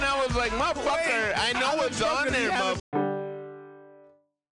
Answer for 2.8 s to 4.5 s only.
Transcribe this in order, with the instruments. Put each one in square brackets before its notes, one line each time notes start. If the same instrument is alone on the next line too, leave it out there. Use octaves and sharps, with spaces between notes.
[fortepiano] D3 G3